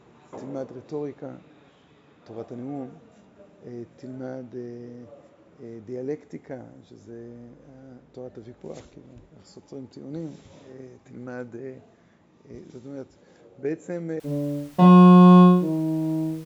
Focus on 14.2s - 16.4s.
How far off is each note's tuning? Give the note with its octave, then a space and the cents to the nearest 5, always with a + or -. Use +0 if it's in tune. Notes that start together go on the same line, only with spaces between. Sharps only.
D3 -25
F#3 -45
D#3 +35